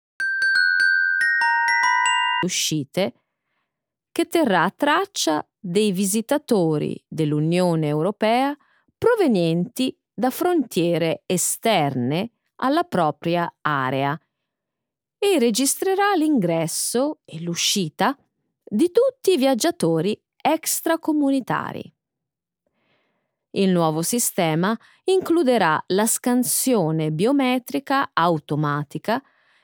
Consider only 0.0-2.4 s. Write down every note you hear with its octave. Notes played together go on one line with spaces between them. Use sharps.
G6
G6
F#6
G6
A#6
A#5
B6
B5
F7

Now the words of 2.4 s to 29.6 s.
uscite che terrà traccia dei visitatori dell'Unione Europea provenienti da frontiere esterne alla propria area e registrerà l'ingresso e l'uscita di tutti i viaggiatori extracomunitari. Il nuovo sistema includerà la scansione biometrica automatica